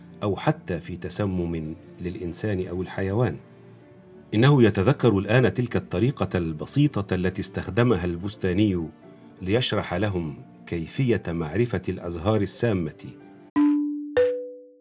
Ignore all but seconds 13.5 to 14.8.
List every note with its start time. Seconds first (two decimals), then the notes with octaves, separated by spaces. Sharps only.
13.56 D4
14.17 B4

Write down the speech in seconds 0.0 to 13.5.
أو حتى في تسمم للإنسان أو الحيوان. إنه يتذكر الآن تلك الطريقة البسيطة التي استخدمها البستاني ليشرح لهم كيفية معرفة الأزهار السامة